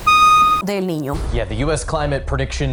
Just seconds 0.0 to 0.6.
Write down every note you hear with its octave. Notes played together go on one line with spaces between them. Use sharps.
D#6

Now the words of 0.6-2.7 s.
del niño. Yeah, the U.S. Climate Prediction